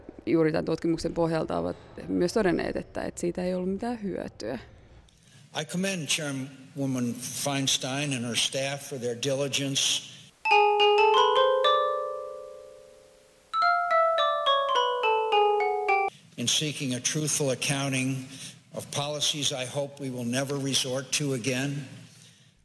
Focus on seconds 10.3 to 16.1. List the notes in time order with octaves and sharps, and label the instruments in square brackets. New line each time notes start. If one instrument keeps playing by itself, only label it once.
[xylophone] A5
G#4 G#5
G#4 G#5
A4 A5
C6
B4 B5
C5 C6
D5 D6
E6
F5 F6
E5 E6
D5 D6
C#5 C#6
C6
B4 B5
A4 A5
G#4 G#5
F#5
G4 G5